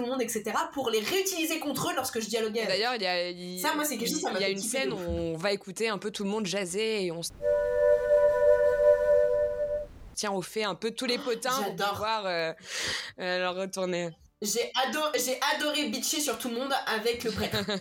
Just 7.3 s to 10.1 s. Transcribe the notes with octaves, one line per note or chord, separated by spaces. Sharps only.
B4 D5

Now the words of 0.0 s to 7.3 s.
le monde, etc. pour les réutiliser contre eux lorsque je dialoguais avec. D'ailleurs, il y a, il- Ça, moi, c'est quelque chose, ça il m'a y a une scène où on va écouter un peu tout le monde jaser et on se